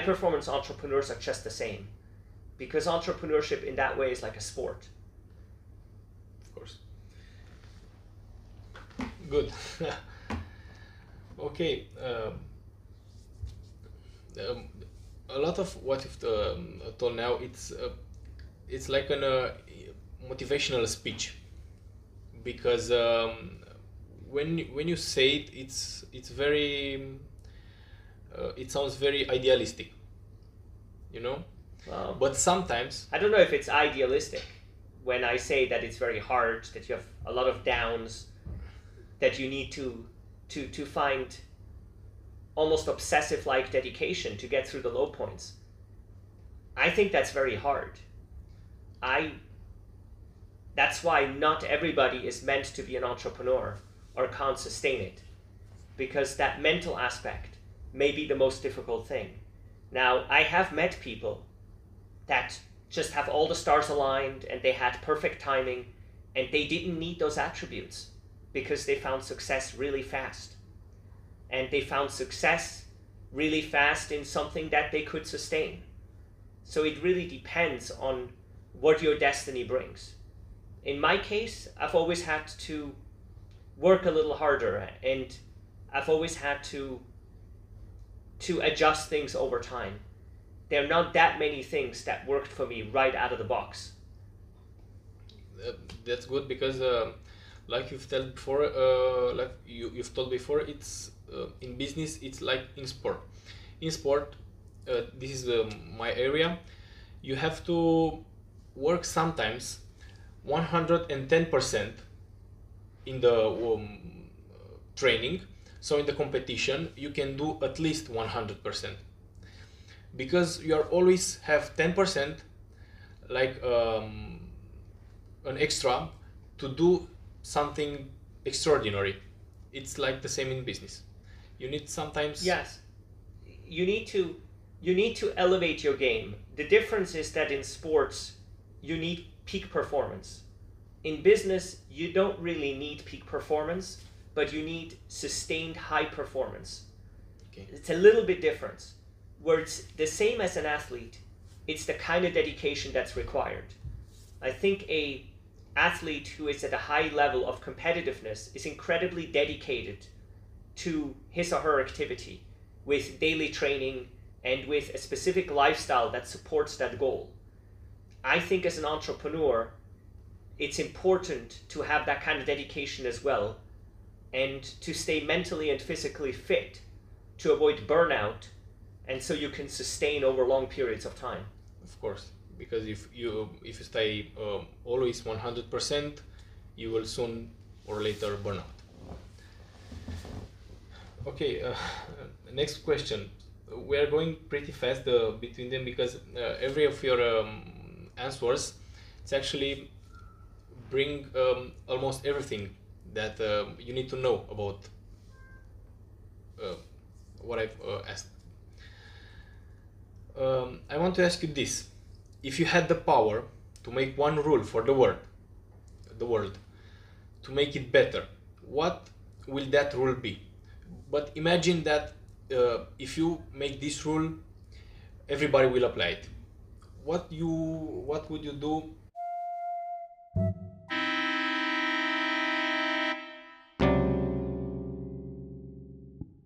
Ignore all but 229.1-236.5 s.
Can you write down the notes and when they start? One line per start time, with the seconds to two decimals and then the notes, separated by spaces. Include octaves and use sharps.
229.15 F5
230.36 G2 E3 F#3 E5
230.89 C4 D#4 E4 D#5 E5
233.80 C#2 C3 F#3 D5